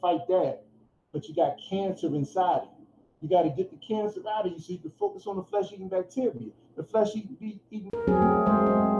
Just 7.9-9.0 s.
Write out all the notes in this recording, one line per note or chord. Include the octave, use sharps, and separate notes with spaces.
A#4
F#3 C4 G#4
A3
G#3 C5
C4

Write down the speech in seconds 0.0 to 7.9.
fight that, but you got cancer inside you. You got to get the cancer out of you so you can focus on the flesh eating bacteria. The flesh eating